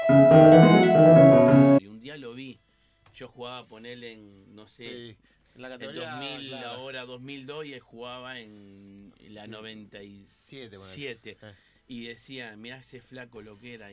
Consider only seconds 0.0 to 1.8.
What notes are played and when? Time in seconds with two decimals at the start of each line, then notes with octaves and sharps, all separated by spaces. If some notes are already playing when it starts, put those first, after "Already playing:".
Already playing: E5
0.09 C#3
0.31 D#3
0.41 D#3
0.52 E3 F#5
0.63 G#3
0.73 F#3
0.84 E5
0.95 D#3
1.05 E3
1.15 C#3 C#5
1.32 B2
1.48 C#3 C#5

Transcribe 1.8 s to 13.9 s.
Y un día lo vi. Yo jugaba a ponerle en, no sé, Sí. La en categoría. 2000, claro, ahora 2002, y él jugaba en la Sí. 97. Siete, ponele. Eh. Y decía, mirá ese flaco lo que era.